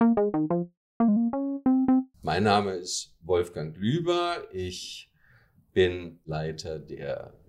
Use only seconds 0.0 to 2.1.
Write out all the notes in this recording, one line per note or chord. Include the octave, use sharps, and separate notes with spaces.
A#3
G#3
D#3
F3
A#3
G#3
A#3
C#4
C4
C4